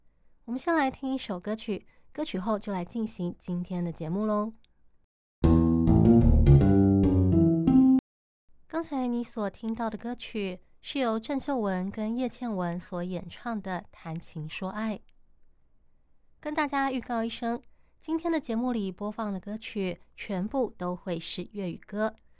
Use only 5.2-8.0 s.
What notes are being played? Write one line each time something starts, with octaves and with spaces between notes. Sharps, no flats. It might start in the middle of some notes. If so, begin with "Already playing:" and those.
E2
A1
A#2
D1
C#2
G2
F#2
E3
C4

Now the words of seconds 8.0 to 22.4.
刚才你所听到的歌曲是由郑秀文跟叶倩文所演唱的《谈情说爱》。跟大家预告一声，今天的节目里播放的歌曲全部都会是粤语歌。